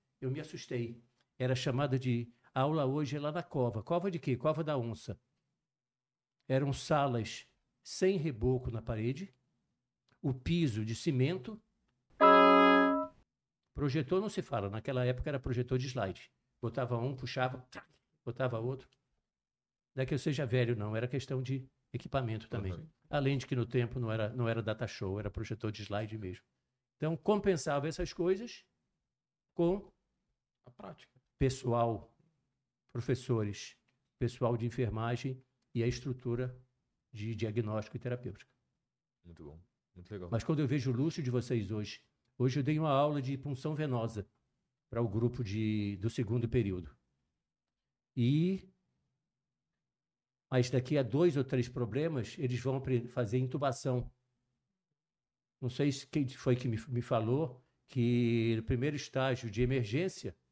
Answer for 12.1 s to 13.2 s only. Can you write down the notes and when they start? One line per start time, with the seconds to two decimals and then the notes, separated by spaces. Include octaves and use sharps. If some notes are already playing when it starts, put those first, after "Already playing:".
12.21 F#3 C#4 G#4 D#5 B5 E6